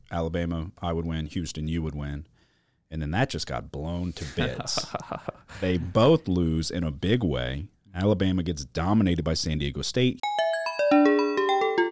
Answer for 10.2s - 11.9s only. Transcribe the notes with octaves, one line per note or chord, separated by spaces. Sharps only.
G#5
E5
G#6
B5
D5
D4
G#4
B5
G4
G5
A4
F4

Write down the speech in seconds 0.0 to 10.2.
Alabama, I would win. Houston, you would win. And then that just got blown to bits. they both lose in a big way. Alabama gets dominated by San Diego State.